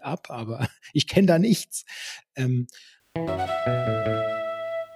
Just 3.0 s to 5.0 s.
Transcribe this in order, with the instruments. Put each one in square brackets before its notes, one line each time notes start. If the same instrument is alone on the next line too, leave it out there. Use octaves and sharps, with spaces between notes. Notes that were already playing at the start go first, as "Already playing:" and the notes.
[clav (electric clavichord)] E3
[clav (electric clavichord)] F#2 F#3 [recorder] E5
[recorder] F#5
E5
[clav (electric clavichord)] B2
A2
A2